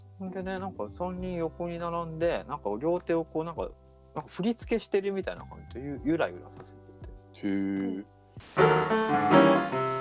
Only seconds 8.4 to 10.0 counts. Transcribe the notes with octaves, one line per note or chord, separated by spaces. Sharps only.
A1 D#2 F#3 A4 A#4
A3
G#2 D3
D#3 E3 G3 A#3 C#4
F4
C3